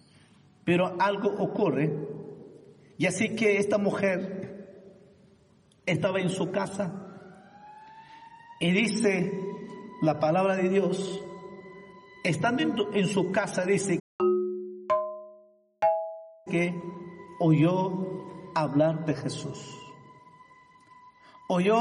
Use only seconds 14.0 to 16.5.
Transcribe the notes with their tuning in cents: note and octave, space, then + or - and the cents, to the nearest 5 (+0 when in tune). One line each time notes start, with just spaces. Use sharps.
G#3 +0 F#4 -30
D#5 +0 C6 -20
E5 -25 G#5 +5